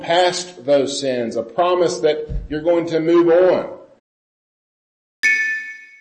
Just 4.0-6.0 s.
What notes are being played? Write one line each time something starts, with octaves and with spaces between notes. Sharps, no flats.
A6 C#7 D#7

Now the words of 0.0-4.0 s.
past those sins, a promise that you're going to move on.